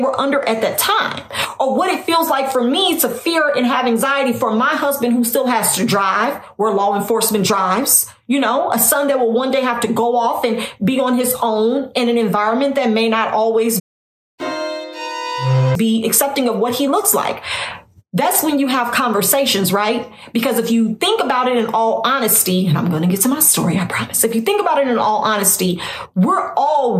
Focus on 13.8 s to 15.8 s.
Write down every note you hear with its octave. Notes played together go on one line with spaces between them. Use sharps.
D#4 F4 C5 D#5
B4 A#5
C3 C5